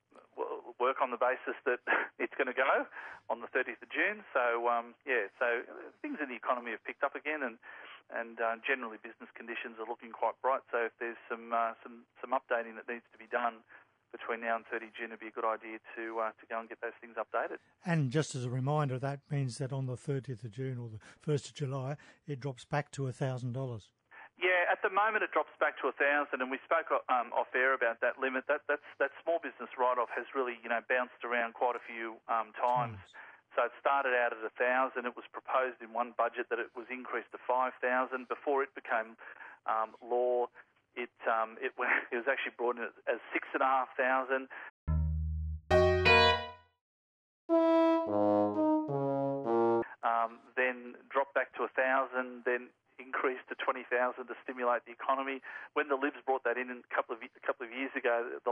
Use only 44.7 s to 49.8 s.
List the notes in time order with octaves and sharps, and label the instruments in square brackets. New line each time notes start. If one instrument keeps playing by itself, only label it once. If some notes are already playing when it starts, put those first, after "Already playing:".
[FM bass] D#2
[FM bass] F2 [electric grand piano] F#4 D#5 G5
[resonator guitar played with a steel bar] A#3 [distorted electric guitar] B4
[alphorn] E4
G#2
D#4
C#3
A#2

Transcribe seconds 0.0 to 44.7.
we'll work on the basis that it's going to go on the 30th of June. So, um, yeah, so things in the economy have picked up again, and and uh, generally business conditions are looking quite bright. So, if there's some uh, some some updating that needs to be done between now and 30 June, it'd be a good idea to uh, to go and get those things updated. And just as a reminder, that means that on the 30th of June or the 1st of July, it drops back to $1,000. Yeah, at the moment it drops back to a thousand, and we spoke um, off air about that limit. That that's that small business write-off has really you know bounced around quite a few um, times. So it started out at a thousand. It was proposed in one budget that it was increased to five thousand. Before it became um, law, it um, it, it was actually brought in as six and a half thousand.